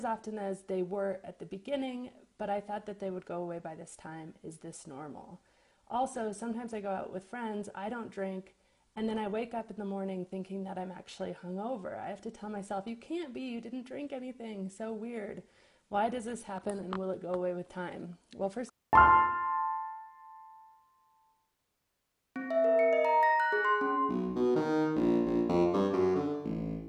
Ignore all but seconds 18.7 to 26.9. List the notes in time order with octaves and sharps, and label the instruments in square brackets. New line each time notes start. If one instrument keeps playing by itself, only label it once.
[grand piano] A5 C6 F6
[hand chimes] C4
E5
A#4
C#7
D#5
A#5
A#6
F#6
G#4
C6
C#4
[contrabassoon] B1
B2
D#3
A#1
A#1
F2
G2
F#2
D3
A1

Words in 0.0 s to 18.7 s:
often as they were at the beginning, but I thought that they would go away by this time. Is this normal? Also, sometimes I go out with friends, I don't drink, and then I wake up in the morning thinking that I'm actually hungover. I have to tell myself, you can't be, you didn't drink anything. So weird. Why does this happen and will it go away with time? Well, first